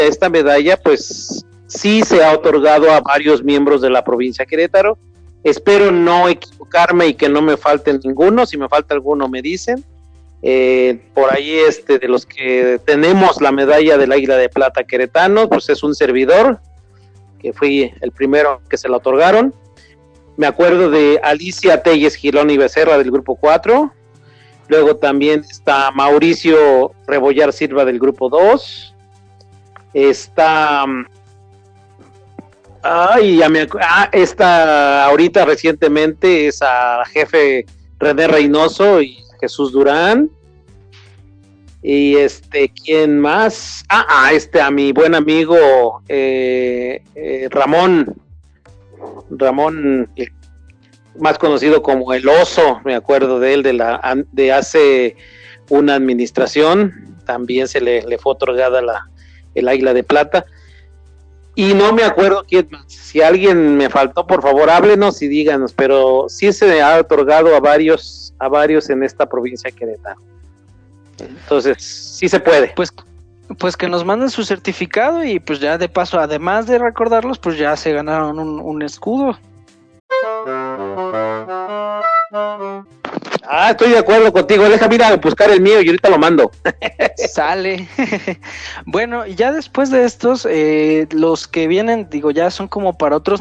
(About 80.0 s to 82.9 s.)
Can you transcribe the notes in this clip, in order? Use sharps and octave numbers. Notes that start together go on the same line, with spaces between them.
C5
A3
C3
G2
F#3
A2
F#3
G#3
E5
G#3
G3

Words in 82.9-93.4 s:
Ah, estoy de acuerdo contigo. Deja ir a buscar el mío y ahorita lo mando. Sale. bueno, ya después de estos, eh, los que vienen, digo, ya son como para otros